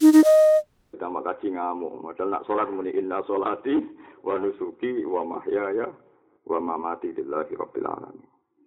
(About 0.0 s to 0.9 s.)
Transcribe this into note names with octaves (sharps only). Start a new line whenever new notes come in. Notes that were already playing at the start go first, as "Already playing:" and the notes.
D#4
D#4
D#5